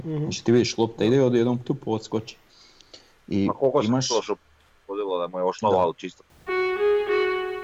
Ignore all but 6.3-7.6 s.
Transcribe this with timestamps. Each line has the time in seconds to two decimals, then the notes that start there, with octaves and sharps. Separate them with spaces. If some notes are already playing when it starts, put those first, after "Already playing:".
6.48 F#4
6.79 G#4
7.09 F#4